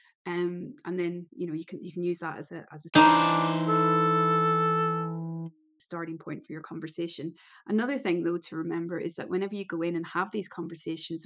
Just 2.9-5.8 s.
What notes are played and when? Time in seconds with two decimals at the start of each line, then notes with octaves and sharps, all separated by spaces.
2.95 E3 D4 D#4 C5
3.68 A4